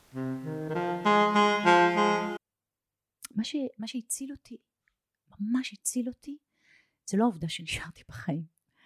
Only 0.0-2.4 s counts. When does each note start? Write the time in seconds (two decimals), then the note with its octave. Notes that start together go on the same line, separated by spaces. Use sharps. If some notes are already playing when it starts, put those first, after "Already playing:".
0.14 C3
0.44 D#3
0.69 D#3
0.75 F3
1.05 G#3
1.35 G#3
1.65 F3
1.96 G#3